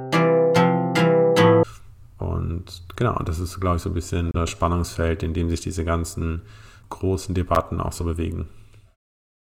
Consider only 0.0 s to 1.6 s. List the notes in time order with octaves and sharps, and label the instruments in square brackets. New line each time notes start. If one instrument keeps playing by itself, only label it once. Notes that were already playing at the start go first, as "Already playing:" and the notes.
Already playing: [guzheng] C3
E3 G3 C4 F4 D5
C3 F3 C4 F4
E3 G3 C4 F5
A2 F3 B3 E4